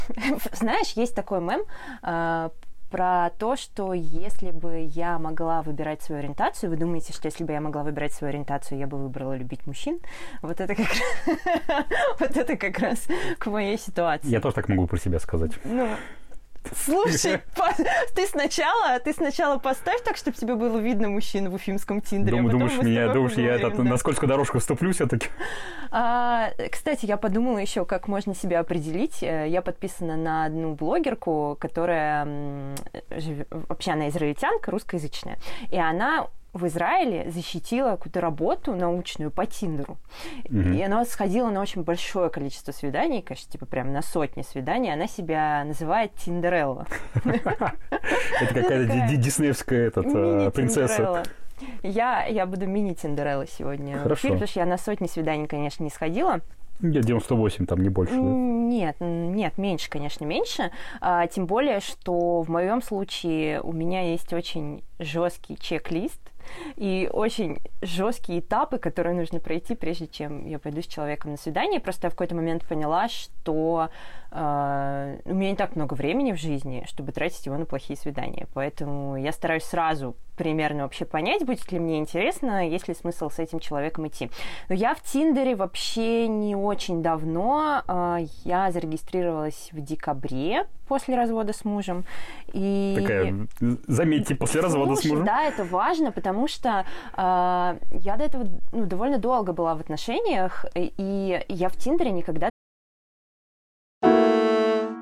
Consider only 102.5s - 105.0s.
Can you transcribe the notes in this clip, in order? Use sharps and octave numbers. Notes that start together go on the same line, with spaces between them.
A3 A#3 E4 F#4